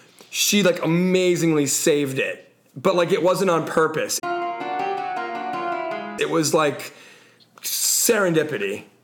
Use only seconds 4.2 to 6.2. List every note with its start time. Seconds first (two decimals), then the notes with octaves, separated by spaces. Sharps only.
4.23 F#3 F4
4.42 A#3
4.60 D4 F#4
4.79 F#3 G4
4.97 F#3 F#4
5.16 A#3 F4
5.35 D4 F#4
5.53 F#3 F4
5.72 E4
5.91 G#3